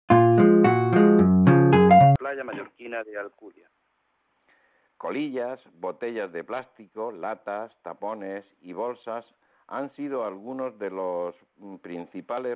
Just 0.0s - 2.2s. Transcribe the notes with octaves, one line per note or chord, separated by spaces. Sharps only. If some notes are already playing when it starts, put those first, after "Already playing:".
A#2 F4
F3 G#3
A#2 F#4
F3 G#3
F#2
C#3 F3
F#2 G#4
F5
C#3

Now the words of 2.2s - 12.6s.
playa mallorquina de Alcudia. Colillas, botellas de plástico, latas, tapones y bolsas han sido algunos de los principales